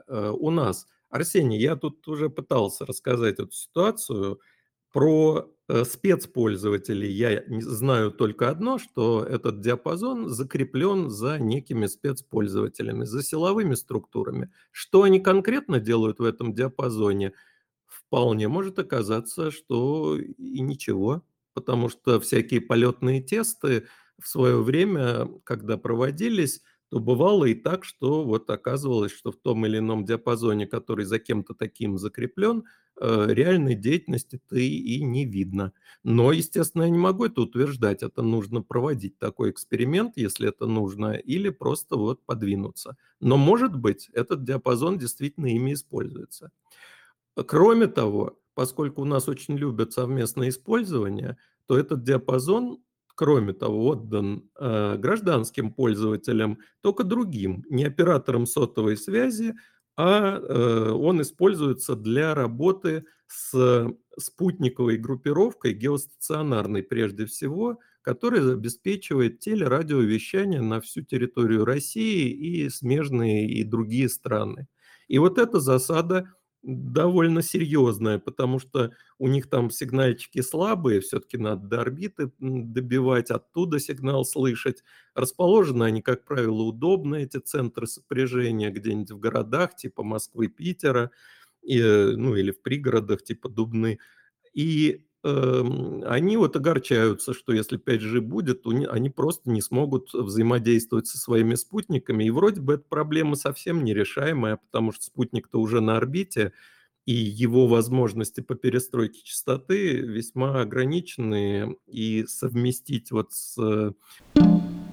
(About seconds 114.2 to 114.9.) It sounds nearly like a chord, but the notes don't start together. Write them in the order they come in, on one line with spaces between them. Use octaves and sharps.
D4 F3 G#3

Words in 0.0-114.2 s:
Э, у нас, Арсений, я тут уже пытался рассказать эту ситуацию. Про спецпользователей я знаю только одно, что этот диапазон закреплен за некими спецпользователями, за силовыми структурами. Что они конкретно делают в этом диапазоне, вполне может оказаться, что и ничего, потому что всякие полетные тесты в свое время, когда проводились, то бывало и так, что вот оказывалось, что в том или ином диапазоне, который за кем-то таким закреплен, э, реальной деятельности-то и не видно. Но, естественно, я не могу это утверждать. Это нужно проводить такой эксперимент, если это нужно, или просто вот подвинуться. Но, может быть, этот диапазон действительно ими используется. Кроме того, поскольку у нас очень любят совместное использование, то этот диапазон кроме того, отдан э, гражданским пользователям, только другим, не операторам сотовой связи, а э, он используется для работы с спутниковой группировкой, геостационарной прежде всего, которая обеспечивает телерадиовещание на всю территорию России и смежные и другие страны. И вот эта засада довольно серьезная, потому что у них там сигнальчики слабые, все-таки надо до орбиты добивать, оттуда сигнал слышать. Расположены они, как правило, удобно, эти центры сопряжения, где-нибудь в городах типа Москвы, Питера, и, ну или в пригородах типа Дубны. И они вот огорчаются, что если 5G будет, они просто не смогут взаимодействовать со своими спутниками. И вроде бы эта проблема совсем нерешаемая, потому что спутник-то уже на орбите, и его возможности по перестройке частоты весьма ограничены, и совместить вот с